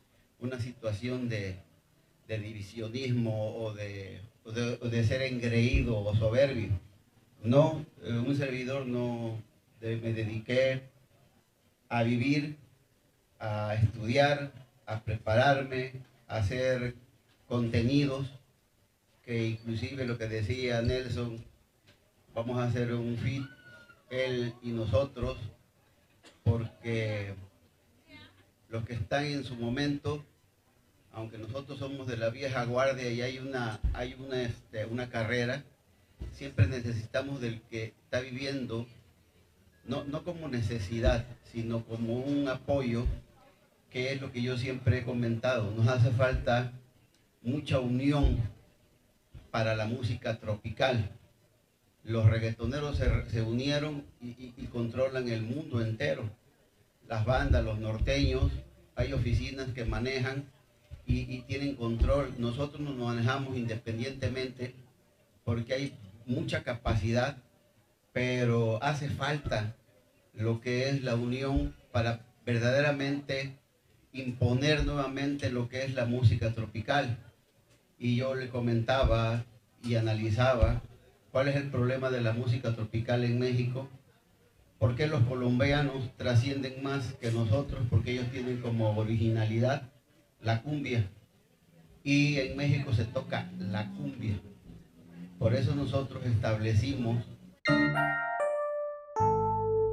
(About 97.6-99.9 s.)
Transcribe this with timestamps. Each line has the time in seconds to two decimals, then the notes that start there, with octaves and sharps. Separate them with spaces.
97.65 D2 D4 D#5 F6 A#6 C7
97.94 E5 F5 G5 A#5
98.40 D5
99.16 G#1 A4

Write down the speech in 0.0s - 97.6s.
una situación de, de divisionismo o de, de, ser engreído o soberbio. No, eh, un servidor no me dediqué a vivir, a estudiar, a prepararme, a hacer contenidos, que inclusive lo que decía Nelson, vamos a hacer un fit, él y nosotros, porque los que están en su momento, aunque nosotros somos de la vieja guardia y hay una, hay una, este, una carrera, siempre necesitamos del que está viviendo no, no como necesidad, sino como un apoyo, que es lo que yo siempre he comentado. Nos hace falta mucha unión para la música tropical. Los reggaetoneros se, se unieron y, controlan el mundo entero. Las bandas, los norteños, hay oficinas que manejan y, tienen control. Nosotros nos manejamos independientemente porque hay mucha capacidad pero hace falta lo que es la unión para verdaderamente imponer nuevamente lo que es la música tropical. Y yo le comentaba y analizaba cuál es el problema de la música tropical en México, por qué los colombianos trascienden más que nosotros, porque ellos tienen como originalidad la cumbia. Y en México se toca la cumbia. Por eso nosotros establecimos